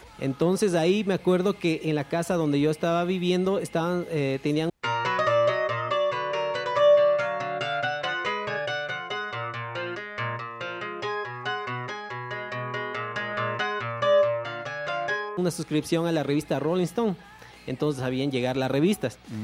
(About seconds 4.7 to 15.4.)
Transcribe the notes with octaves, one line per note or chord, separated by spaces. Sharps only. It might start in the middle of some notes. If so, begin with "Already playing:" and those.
A#2 A#4
F#3 B4
D#5
A#2 D5
F#3 D#5
A#2 D#5
F#3 D5
D3 B4
F#3 A#4
D3 B4
B4
F#3 D5
D3
F#3 F5
D3
D3 F5
D3 F#5
F3 F#5
G#3 B4
D3 G#5
D3 F#5
F3 F#5
G#3 F#5
A#2
A#2
F3
G#3
A#2
A#2
F3
G#3
G#3 G#5
B2
G#3 F#5
B2
G#3 G#5
B2
G#3
B2
G#3
A#2
G#3
A#2
G#3 F#5
A#2
G#3 D5
A#2
D3 F5
D3 G#5
F3 F5
G#3 G#5